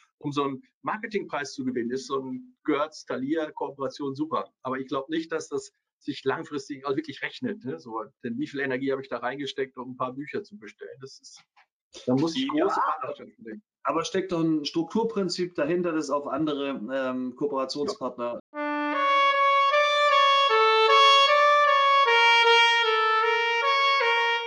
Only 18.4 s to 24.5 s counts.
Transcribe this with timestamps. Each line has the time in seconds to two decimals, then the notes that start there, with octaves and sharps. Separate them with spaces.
18.55 D4
18.94 C#5
19.32 C#5
19.71 D5
20.11 C#5
20.50 A4
20.89 C#5
21.28 D5
21.67 C#5
22.07 A#4
22.45 A#4
22.84 A4
23.23 A#4
23.63 C#5
24.01 A#4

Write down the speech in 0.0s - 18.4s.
Um so einen Marketingpreis zu gewinnen, ist so ein Görz, Thalia, Kooperation super. Aber ich glaube nicht, dass das sich langfristig auch wirklich rechnet. Ne? So, denn wie viel Energie habe ich da reingesteckt, um ein paar Bücher zu bestellen? Das ist, da muss ich große ja. Partnerschaften denken. Aber steckt doch ein Strukturprinzip dahinter, das auf andere ähm, Kooperationspartner ja.